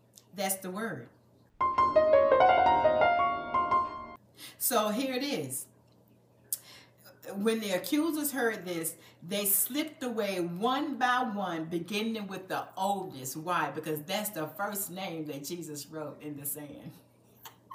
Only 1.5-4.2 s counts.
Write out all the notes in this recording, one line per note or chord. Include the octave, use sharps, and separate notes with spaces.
C6
C6
D#5
C#5
C5
F#5
F5
F#5
A#5
D#5
F5
C#6
C6
C6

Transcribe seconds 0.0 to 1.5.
That's the word.